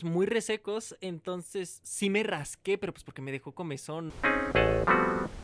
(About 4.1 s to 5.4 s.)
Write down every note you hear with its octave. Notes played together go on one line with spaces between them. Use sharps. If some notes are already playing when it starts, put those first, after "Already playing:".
C4 C#4 D#4 G#4
A1 A3 G#4 D#5 F#5 A5
F3 G3 A3 B3 C4 F#4